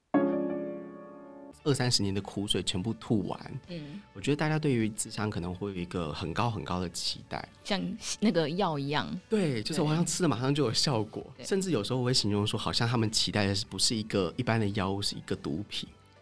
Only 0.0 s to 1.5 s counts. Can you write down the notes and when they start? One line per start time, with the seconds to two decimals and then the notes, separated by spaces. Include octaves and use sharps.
0.14 F3 G#3 C#4 C#5
0.32 D5
0.50 D5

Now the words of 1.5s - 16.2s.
二三十年的苦水全部吐完，嗯，我觉得大家对于智商可能会有一个很高很高的期待，像那个药一样，对，就是我好像吃了马上就有效果，甚至有时候我会形容说，好像他们期待的是不是一个一般的药物，是一个毒品。